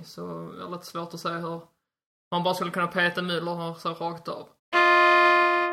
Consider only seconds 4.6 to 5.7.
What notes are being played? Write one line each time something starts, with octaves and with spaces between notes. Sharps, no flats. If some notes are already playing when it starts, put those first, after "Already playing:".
F4 D#5